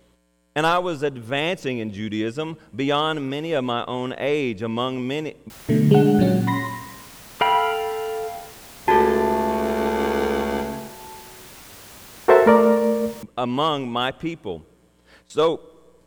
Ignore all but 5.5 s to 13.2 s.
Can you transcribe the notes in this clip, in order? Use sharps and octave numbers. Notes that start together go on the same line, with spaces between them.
B2 D3 F#3 A3
G#3 D4 F#5
A#2 F#3 C#4 F#5
B5 C6 A#6
A4 F5 G5 B5
C#2 A3 F#4 A4 A5
F#4 A4 A#4 C5 E5 A5
A3 A#4 D5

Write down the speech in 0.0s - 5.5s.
And I was advancing in Judaism beyond many of my own age among, many,